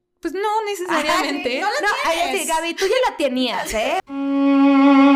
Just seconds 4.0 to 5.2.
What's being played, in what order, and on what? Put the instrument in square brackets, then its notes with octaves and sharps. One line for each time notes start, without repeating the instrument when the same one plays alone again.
[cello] C#4